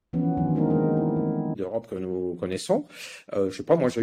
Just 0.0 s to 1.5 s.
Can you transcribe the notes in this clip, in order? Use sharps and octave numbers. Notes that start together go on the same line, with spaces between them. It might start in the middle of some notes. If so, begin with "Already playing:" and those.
E3 F3 B3 C#4
D#3 F#3 D4 F4
G#3 A#3 C4 D4 D#4 A#4
G#3 B3 A#4
E4
A3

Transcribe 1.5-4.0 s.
d'Europe que nous connaissons? Je sais pas, moi j'ai